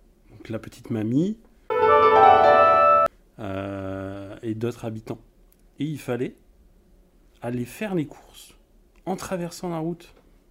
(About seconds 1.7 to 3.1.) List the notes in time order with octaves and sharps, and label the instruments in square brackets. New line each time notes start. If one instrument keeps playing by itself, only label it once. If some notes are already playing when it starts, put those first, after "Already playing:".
Already playing: [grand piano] A4 B4
A4
[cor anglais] D5
[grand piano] A4
[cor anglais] E5 [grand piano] G5
[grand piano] F#5
D5